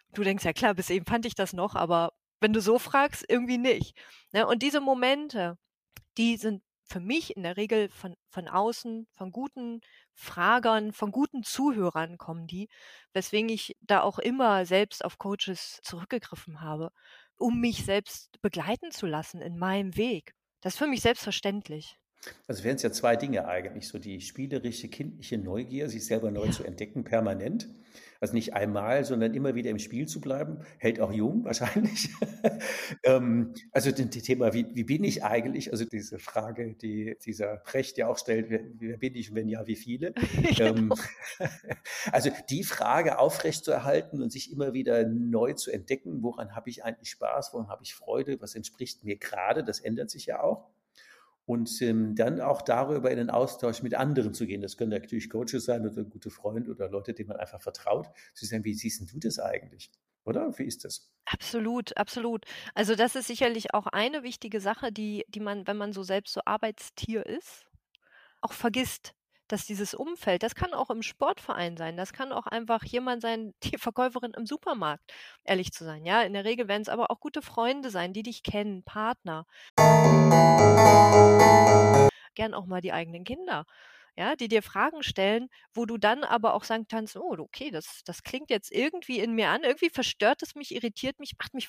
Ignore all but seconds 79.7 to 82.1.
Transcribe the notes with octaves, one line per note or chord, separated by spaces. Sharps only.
D#3 A3
D#2
E3
G#2
A3
E3 G#3
G#2
E3 A3
G#2
C#3